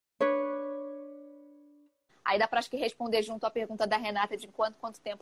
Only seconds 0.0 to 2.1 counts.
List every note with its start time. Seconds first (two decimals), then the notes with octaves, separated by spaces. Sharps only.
0.20 D4 B4 C#5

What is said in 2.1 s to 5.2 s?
Aí dá para acho que responder junto à pergunta da Renata de quanto, quanto tempo